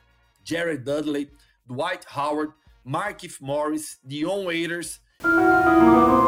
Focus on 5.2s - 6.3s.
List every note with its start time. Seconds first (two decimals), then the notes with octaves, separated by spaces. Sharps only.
5.24 E4 F6
5.37 F#4
5.45 F6
5.51 F4
5.66 E4 D#6
5.80 A#3
5.87 D6
5.94 B3
6.08 C4 C6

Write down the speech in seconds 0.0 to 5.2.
Jared Dudley, Dwight Howard, Markif Morris, Dion Waiters,